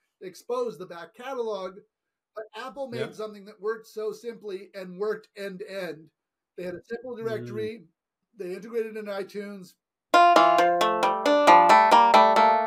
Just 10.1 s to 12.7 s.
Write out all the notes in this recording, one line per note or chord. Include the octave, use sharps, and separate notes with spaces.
F4
E3 F4
F3
A3
G3
D4
F3 G3
G3 A3
G3 A#3
G3 A3
A3 A#3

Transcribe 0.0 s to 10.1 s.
expose the back catalog but apple made yep. something that worked so simply and worked end to end they had a simple directory. Mm. They integrated in iTunes.